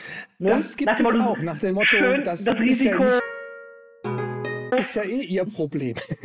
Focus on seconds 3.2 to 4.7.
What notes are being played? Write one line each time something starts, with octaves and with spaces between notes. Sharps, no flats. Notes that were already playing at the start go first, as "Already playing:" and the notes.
Already playing: A#4 C#5
B2 G#3 B3
G#4
D#5